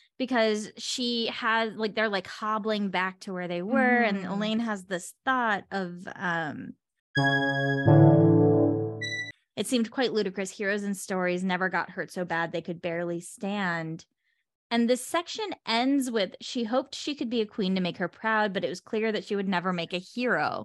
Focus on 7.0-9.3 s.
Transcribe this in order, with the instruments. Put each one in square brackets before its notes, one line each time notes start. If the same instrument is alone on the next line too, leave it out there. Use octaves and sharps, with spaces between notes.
[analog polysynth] C#3 G#6
A2 D3 E3
B6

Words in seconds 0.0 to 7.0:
because she has like they're like hobbling back to where they were, and Mhm. Elayne has this thought of um